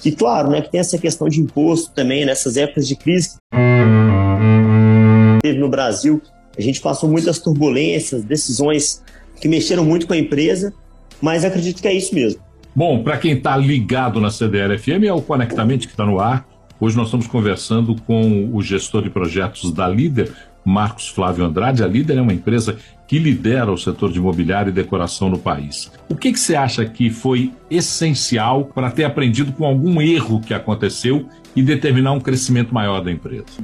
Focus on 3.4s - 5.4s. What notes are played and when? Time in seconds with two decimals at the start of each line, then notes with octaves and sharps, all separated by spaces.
3.53 B2
3.82 A2
4.10 G2
4.39 A2
4.68 A2